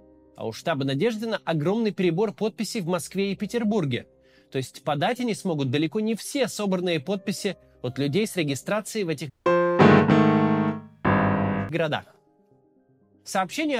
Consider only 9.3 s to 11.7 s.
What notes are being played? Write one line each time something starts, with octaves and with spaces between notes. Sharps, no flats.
F3 C5
G2 A#2 D3 D#3 G#3 A3
G#2 D#3 A3
G#1 G2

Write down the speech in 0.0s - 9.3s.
А у штаба Надеждина огромный перебор подписей в Москве и Петербурге. То есть подать они смогут далеко не все собранные подписи от людей с регистрацией в этих